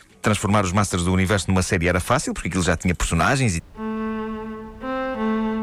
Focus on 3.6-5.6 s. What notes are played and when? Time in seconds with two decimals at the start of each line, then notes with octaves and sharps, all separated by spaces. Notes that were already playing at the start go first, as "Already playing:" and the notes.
3.77 A3
4.82 C4
5.17 A3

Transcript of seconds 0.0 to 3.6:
transformar os Masters do Universo numa série era fácil, porque aquilo já tinha personagens e